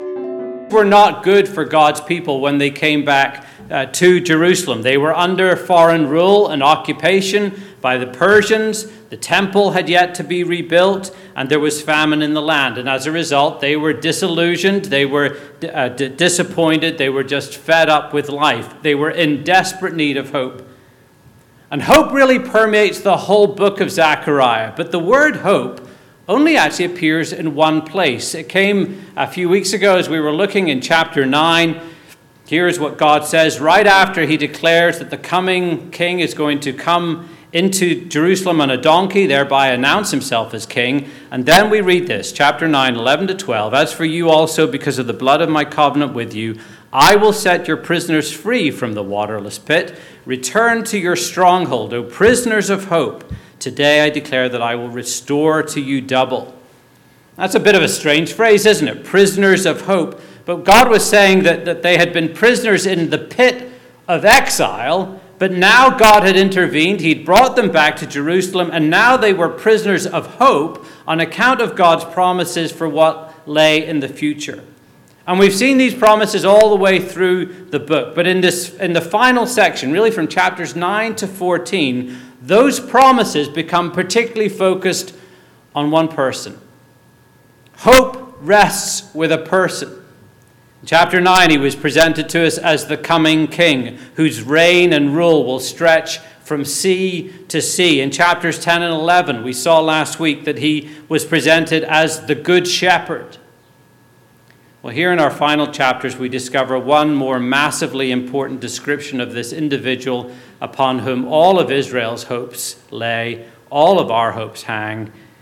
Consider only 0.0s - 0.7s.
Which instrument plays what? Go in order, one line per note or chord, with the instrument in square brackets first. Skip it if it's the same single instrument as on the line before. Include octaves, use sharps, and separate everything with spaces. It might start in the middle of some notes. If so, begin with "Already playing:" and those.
Already playing: [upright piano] D4 [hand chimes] F#4
[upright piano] C4
[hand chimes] E5
[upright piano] B3